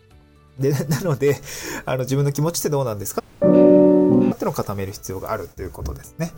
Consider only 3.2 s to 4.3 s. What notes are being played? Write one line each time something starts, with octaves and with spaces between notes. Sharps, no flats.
D3 F#3 B3 D5
B2 G3 C4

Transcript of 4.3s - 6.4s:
ってのを固める必要があるということですね。